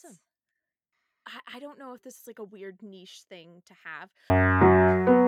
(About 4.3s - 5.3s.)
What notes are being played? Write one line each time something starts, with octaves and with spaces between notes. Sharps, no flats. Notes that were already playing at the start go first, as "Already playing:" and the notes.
Already playing: F#2
F#3
B3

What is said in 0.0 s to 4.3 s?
Awesome. I, I don't know if this is like a weird niche thing to have.